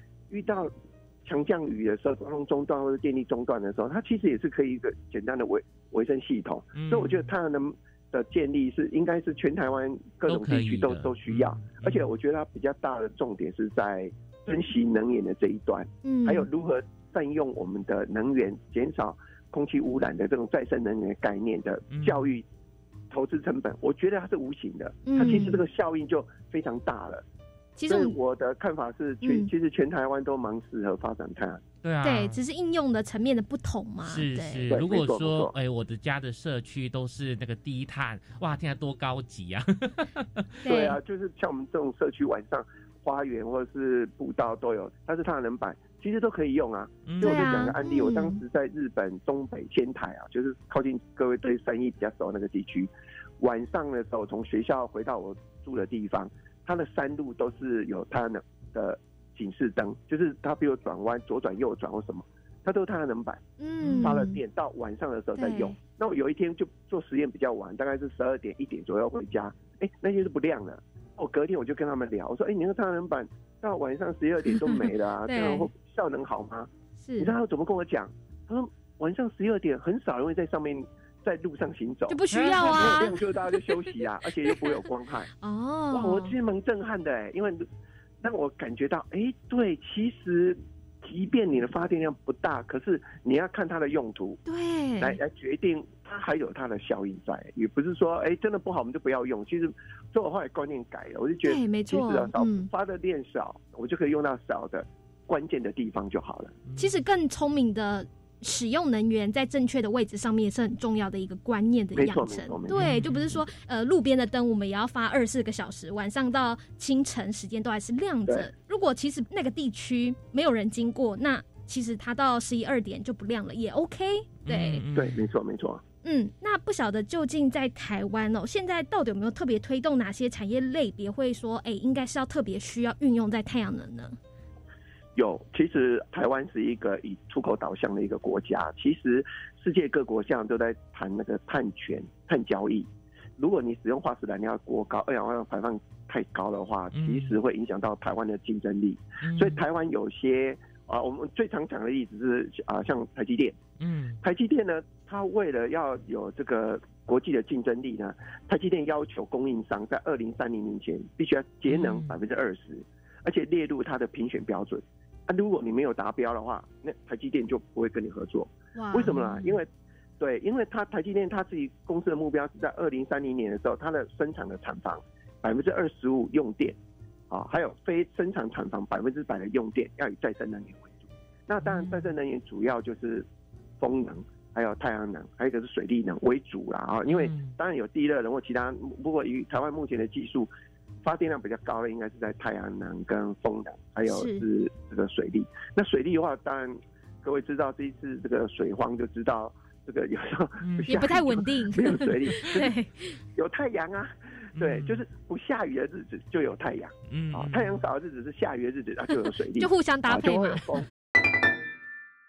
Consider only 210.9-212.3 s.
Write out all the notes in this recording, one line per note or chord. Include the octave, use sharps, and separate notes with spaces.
B6
D7
B6
A6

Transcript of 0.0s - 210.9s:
遇到强降雨的时候，交通中断或者电力中断的时候，它其实也是可以一个简单的维维生系统。所以我觉得太阳能的建立是应该是全台湾各种地区都都需要，而且我觉得它比较大的重点是在。珍惜能源的这一段，嗯，还有如何善用我们的能源，减少空气污染的这种再生能源概念的教育投资成本，我觉得它是无形的，它其实这个效应就非常大了。其实我的看法是，全其实全台湾都蛮适合发展太阳。对啊，对，只是应用的层面的不同嘛。是是，如果说哎，我的家的社区都是那个低碳，哇，天啊，多高级啊！对啊，就是像我们这种社区晚上。花园或者是步道都有，但是太阳能板其实都可以用啊。就我就讲个案例，我当时在日本东北仙台啊，就是靠近各位对生意比较熟那个地区，晚上的时候从学校回到我住的地方，它的山路都是有太阳能的警示灯，就是它比如转弯左转右转或什么，它都是太阳能板，嗯，发了电到晚上的时候再用。那我有一天就做实验比较晚，大概是十二点一点左右回家，哎，那些是不亮的。我隔天我就跟他们聊，我说：“哎，你那个太阳能板到晚上十二点 都没了，啊，这样会效能好吗？”是，你知道他怎么跟我讲？他说：“晚上十二点很少人会在上面在路上行走，就不需要啊，没有就大家就休息啊， 而且又不会有光害。”哦，哇，我其实蛮震撼的哎，因为让我感觉到，哎，对，其实。即便你的发电量不大，可是你要看它的用途，对，来来决定它还有它的效益在，也不是说哎真的不好我们就不要用。其实，所以我后来观念改了，我就觉得，没错，少发的电少，我就可以用到少的关键的地方就好了。其实更聪明的。使用能源在正确的位置上面是很重要的一个观念的养成，对，就不是说呃路边的灯我们也要发二十四个小时，晚上到清晨时间都还是亮着。如果其实那个地区没有人经过，那其实它到十一二点就不亮了，也 OK。对对，没错没错。嗯，那不晓得究竟在台湾哦，现在到底有没有特别推动哪些产业类别会说，哎，应该是要特别需要运用在太阳能呢？有，其实台湾是一个以出口导向的一个国家。其实世界各国现在都在谈那个碳权、碳交易。如果你使用化石燃料过高，二氧化碳排放太高的话，其实会影响到台湾的竞争力。所以台湾有些啊，我们最常讲的例子是啊，像台积电。嗯，台积电呢，它为了要有这个国际的竞争力呢，台积电要求供应商在二零三零年前必须要节能百分之二十，而且列入它的评选标准。啊，如果你没有达标的话，那台积电就不会跟你合作。为什么呢？因为，对，因为它台积电它自己公司的目标是在二零三零年的时候，它的生产的厂房百分之二十五用电，啊，还有非生产厂房百分之百的用电要以再生能源为主。那当然，再生能源主要就是风能，还有太阳能，还有一个是水力能为主啦。啊，因为当然有地热能或其他，不过以台湾目前的技术。发电量比较高的应该是在太阳能跟风能，还有是。这个水利。那水利的话，当然各位知道这一次这个水荒就知道，这个有时候也不太稳定， 没有水利， 对，有太阳啊，对，就是不下雨的日子就有太阳，嗯，啊，太阳少的日子是下雨的日子，啊，就有水利，就互相搭配嘛，